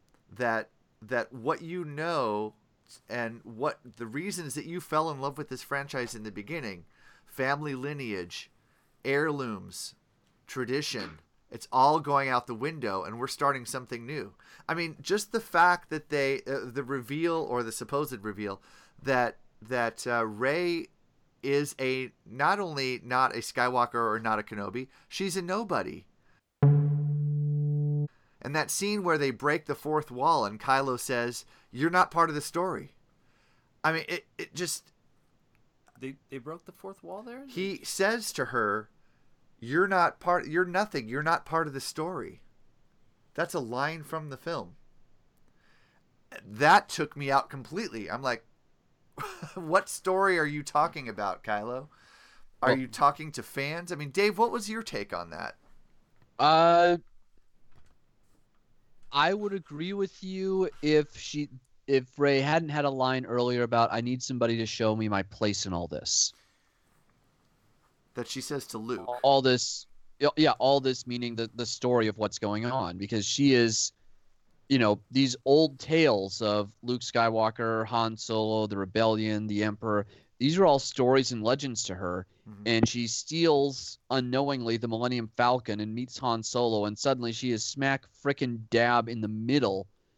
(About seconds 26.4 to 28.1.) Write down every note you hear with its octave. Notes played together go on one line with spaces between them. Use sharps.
D3